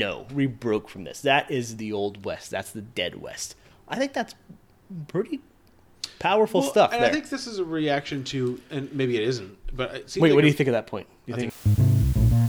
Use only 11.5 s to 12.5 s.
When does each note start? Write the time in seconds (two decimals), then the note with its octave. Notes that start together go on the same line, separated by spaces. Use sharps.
11.66 G#2
11.78 G#2 C3
12.01 C2
12.16 A#1 A2
12.31 A#2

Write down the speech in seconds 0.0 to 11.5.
no we broke from this that is the old west that's the dead west i think that's pretty powerful Well, stuff And there I think this is a reaction to, and maybe it isn't, but it wait like what do you think of that point you I think,